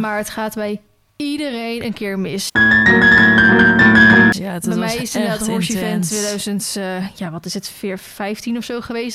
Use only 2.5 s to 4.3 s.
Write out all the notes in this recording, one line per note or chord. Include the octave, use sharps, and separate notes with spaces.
A2 G#6
A6
F#3 A#3 A#6
G#6
A6
A2 G#6
G6
F#3 A#3
G6
A2 A6
G#6
F#3 A#3 G#6